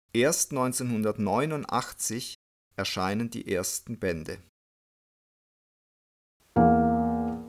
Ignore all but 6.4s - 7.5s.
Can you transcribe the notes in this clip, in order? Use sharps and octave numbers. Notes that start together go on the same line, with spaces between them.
E2 A#3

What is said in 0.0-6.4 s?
Erst 1989 erscheinen die ersten Bände.